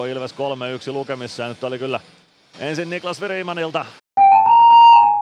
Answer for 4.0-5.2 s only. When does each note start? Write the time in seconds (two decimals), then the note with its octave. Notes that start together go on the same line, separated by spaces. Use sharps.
4.17 G5
4.32 A5
4.46 A#5
4.60 A#5
4.71 A#5
4.81 A#5
4.92 G#5
5.02 G#5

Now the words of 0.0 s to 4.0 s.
Ilves 3-1 lukemissa ja nyt oli kyllä Ensin Niklas Freemanilta